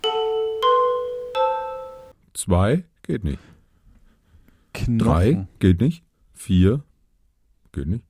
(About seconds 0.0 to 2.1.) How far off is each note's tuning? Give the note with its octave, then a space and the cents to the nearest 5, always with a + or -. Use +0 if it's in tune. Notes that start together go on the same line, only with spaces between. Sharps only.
A4 +0 F#5 +0 A5 +0
B4 +0 C6 +0
C5 +0 A5 +0 E6 -5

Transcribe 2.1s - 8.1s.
Zwei? Geht nicht. Knochen. Drei? Geht nicht. Vier? Geht nicht.